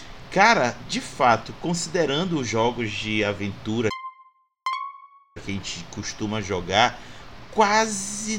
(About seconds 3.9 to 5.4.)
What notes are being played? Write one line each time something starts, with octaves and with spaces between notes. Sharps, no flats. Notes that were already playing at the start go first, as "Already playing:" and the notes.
C6
C6
C#6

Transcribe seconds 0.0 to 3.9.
Cara, de fato, considerando os jogos de aventura